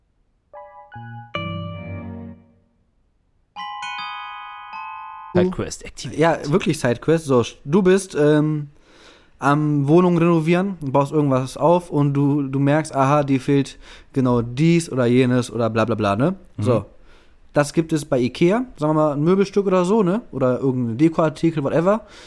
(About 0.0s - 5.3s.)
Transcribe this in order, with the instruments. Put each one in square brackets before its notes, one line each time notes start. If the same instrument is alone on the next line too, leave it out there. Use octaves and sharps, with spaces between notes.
[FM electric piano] D5 G#5 B5
A#2 G#5 F#6
[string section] B1 [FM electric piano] G2 E3 [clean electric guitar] D5
[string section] F#2 D#3 A#3
[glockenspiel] G#5 B5 C6 B6 F#7
B5 F#6 C#7 D#7 G7
D#6 G#6 G7
A5 C6